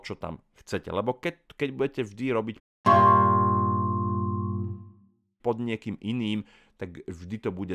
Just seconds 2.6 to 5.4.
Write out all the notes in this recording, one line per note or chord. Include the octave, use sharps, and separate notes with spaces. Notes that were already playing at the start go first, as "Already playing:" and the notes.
G2 A#2 C6 C#6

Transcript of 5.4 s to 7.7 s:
pod niekým iným, tak vždy to bude